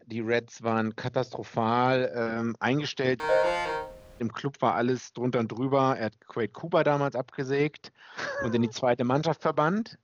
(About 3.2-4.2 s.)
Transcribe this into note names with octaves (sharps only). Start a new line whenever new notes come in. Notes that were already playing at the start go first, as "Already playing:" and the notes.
Already playing: D#3
C5 D#5
F3 C5
D#3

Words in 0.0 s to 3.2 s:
Die Reds waren katastrophal ähm, eingestellt.